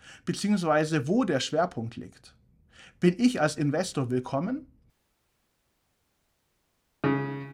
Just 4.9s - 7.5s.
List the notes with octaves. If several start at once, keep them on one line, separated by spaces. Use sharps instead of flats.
C#3